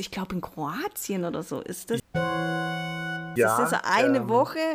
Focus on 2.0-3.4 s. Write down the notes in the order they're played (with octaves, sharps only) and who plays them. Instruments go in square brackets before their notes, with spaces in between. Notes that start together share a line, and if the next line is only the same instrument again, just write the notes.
[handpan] E3 C5 C#5 [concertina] F#5